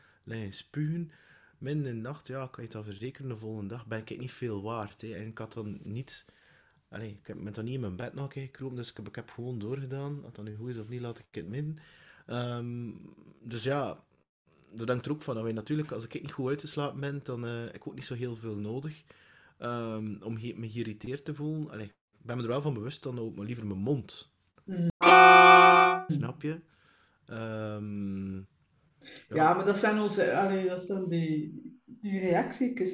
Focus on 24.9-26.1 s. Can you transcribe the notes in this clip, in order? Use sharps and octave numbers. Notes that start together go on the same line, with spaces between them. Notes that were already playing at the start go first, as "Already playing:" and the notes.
F3 F#4 D6